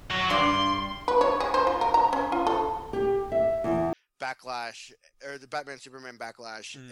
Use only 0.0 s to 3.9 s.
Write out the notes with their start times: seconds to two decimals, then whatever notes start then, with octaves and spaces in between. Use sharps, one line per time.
0.10 F#3 F#4
0.30 G2 D5 C6
1.08 B4
1.21 C#5
1.40 G#4
1.54 C5
1.67 F4
1.81 A#4
1.94 A#5
2.13 C#4
2.32 F4
2.47 A4
2.93 G4
3.32 E5
3.64 E2